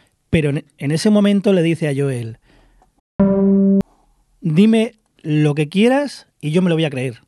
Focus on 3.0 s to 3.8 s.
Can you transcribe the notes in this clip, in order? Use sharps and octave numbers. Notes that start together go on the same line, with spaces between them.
G3